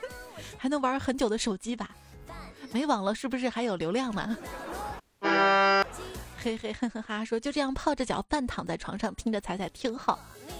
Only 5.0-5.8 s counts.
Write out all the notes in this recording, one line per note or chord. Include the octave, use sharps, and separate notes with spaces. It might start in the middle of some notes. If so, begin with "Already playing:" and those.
E3 G3